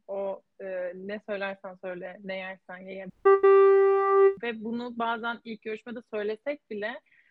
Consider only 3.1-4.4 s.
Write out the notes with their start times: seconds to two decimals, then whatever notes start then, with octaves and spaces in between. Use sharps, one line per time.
3.25 G4
3.43 G4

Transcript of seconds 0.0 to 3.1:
O e, ne söylersen söyle, ne yersen ye.